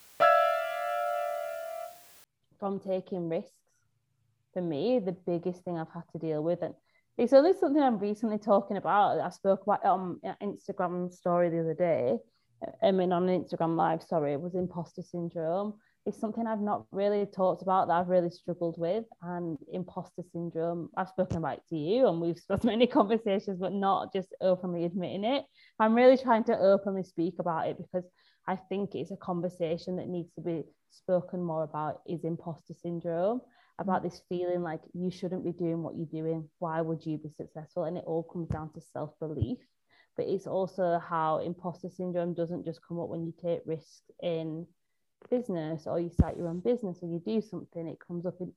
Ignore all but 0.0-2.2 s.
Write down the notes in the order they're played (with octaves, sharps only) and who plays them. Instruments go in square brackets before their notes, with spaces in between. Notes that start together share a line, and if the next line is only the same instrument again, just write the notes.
[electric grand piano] D5 E5 F5 E6 F6 G#6